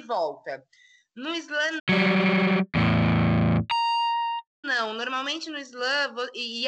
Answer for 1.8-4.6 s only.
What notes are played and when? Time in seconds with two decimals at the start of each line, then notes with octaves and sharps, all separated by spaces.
1.89 F#3 G3
2.75 E2 A2
3.71 A#5